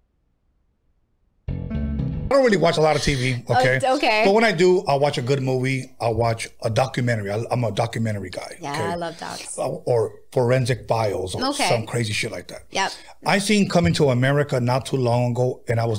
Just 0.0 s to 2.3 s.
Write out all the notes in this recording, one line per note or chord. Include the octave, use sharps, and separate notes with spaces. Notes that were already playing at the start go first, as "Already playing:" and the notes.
F1
C#2 A3
C2 C3 E3
D1 G1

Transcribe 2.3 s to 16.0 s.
don't really watch a lot of TV. Okay. Oh, okay. But when I do, I'll watch a good movie. I'll watch a documentary. I, I'm a documentary guy. yeah, okay? I love dogs. Uh, Or forensic files or Okay. some crazy shit like that. Yep. I seen Coming to America not too long ago, and I was